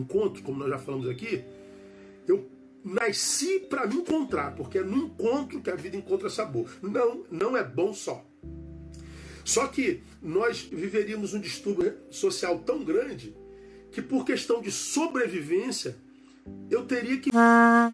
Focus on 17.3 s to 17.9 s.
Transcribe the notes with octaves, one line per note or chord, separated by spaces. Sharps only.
A#3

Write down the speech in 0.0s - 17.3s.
encontro, como nós já falamos aqui. Eu nasci para me encontrar, porque é no encontro que a vida encontra sabor. Não, não é bom só. Só que nós viveríamos um distúrbio social tão grande que por questão de sobrevivência eu teria que